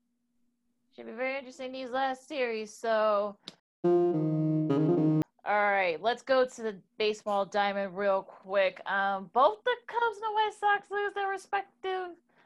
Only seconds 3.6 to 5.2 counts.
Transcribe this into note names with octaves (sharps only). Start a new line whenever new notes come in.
F3
D#3
C#3
D#3
F3
D#3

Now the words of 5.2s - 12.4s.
all right, let's go to the baseball diamond real quick. Um, both the Cubs and the White Sox lose their respective